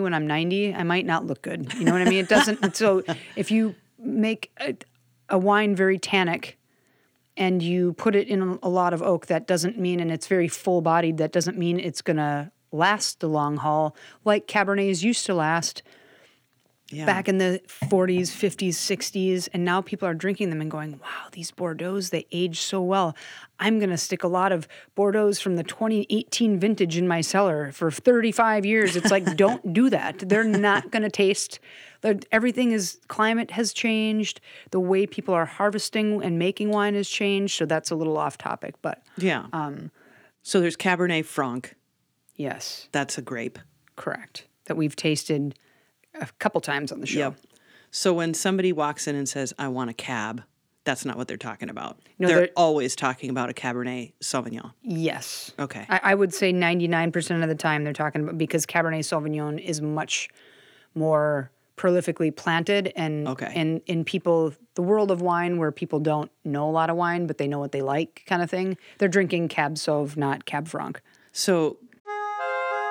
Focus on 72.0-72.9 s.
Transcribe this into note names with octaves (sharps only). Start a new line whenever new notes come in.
G#4
C5 F5
G#4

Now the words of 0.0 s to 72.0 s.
when I'm 90, I might not look good. You know what I mean? It doesn't. so if you make a, a wine very tannic and you put it in a lot of oak, that doesn't mean, and it's very full bodied, that doesn't mean it's going to last the long haul like Cabernets used to last Yeah. back in the 40s, 50s, 60s, and now people are drinking them and going, wow, these Bordeaux's, they age so well. I'm going to stick a lot of Bordeaux's from the 2018 vintage in my cellar for 35 years. It's like, don't do that. They're not going to taste, everything is, climate has changed. The way people are harvesting and making wine has changed. So that's a little off topic, but Yeah. Um, so there's Cabernet Franc, Yes, That's a grape. correct. That we've tasted a couple times on the show. Yep. So when somebody walks in and says, I want a cab, that's not what they're talking about. No, they're, they're- always talking about a Cabernet Sauvignon. Yes. Okay. I, I would say 99% of the time they're talking about because Cabernet Sauvignon is much more prolifically planted and Okay. and in people the world of wine where people don't know a lot of wine but they know what they like kind of thing. They're drinking Cab Sauv, not Cab Franc. So